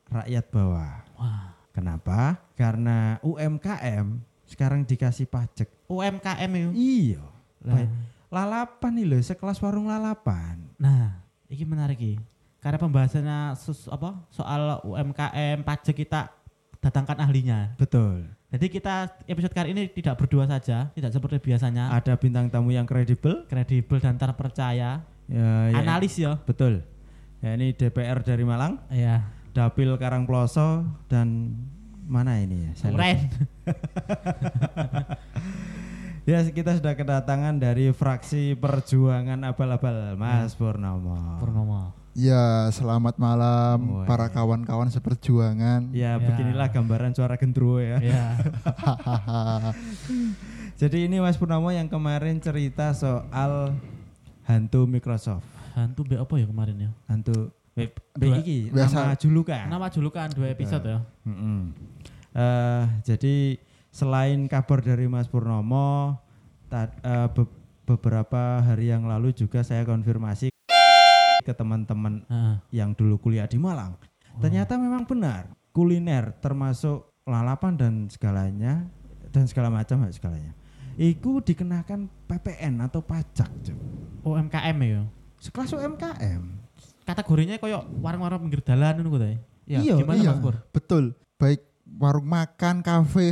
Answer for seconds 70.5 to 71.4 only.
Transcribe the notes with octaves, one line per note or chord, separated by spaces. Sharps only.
F5 G5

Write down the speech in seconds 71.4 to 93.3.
ke teman-teman Heeh. yang dulu kuliah di Malang. Ternyata memang benar kuliner termasuk lalapan dan segalanya dan segala macam segalanya. Iku dikenakan PPN atau pajak, Cuk. UMKM ya. Sekelas UMKM. Kategorinya koyo warung-warung pinggir dalan ngono kuwi. Ya, Iya, gimana iya, Mas Pur? betul. Baik warung makan, kafe,